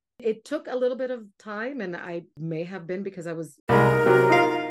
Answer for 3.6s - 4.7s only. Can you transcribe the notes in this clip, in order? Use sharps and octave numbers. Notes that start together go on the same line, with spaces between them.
C2 G#3 A#4
D#4
C3 F#3
D#4 F4 F5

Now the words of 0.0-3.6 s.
It took a little bit of time, and I may have been because I was